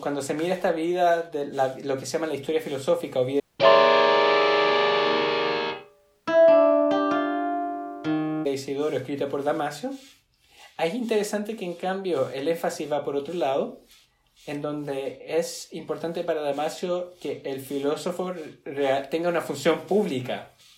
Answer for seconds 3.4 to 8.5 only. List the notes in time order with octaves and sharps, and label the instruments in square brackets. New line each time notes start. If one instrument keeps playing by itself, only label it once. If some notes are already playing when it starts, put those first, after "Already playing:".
[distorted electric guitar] G4 A#4 [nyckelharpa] G#4 D5 [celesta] C#5 E5 C6
[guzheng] E4
D4
G4
F4
D#3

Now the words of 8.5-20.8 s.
de Isidoro escrita por Damasio, es interesante que en cambio el énfasis va por otro lado, en donde es importante para Damasio que el filósofo tenga una función pública